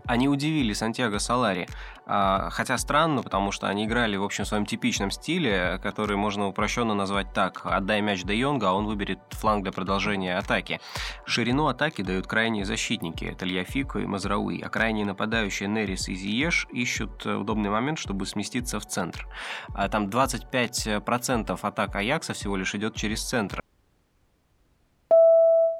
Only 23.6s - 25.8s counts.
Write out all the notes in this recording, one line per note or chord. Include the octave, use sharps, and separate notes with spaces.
E5